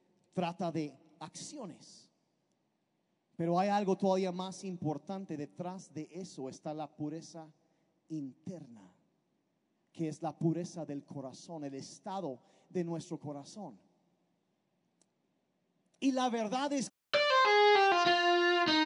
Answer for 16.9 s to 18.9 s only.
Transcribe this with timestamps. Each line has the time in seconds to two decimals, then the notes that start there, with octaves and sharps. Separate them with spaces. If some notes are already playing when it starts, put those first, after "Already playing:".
17.14 D5
17.30 C5
17.45 G#4
17.75 G4
17.92 F4
18.06 F4
18.68 D#4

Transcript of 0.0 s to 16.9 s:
trata de acciones. Pero hay algo todavía más importante. Detrás de eso está la pureza interna, que es la pureza del corazón, el estado de nuestro corazón. Y la verdad es